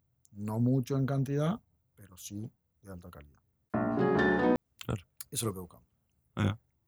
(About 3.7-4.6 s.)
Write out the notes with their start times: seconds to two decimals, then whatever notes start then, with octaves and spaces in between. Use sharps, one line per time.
3.74 A#1
3.97 C#3 F#3 G#4
4.15 D2 F#3 A6
4.39 B3 D#4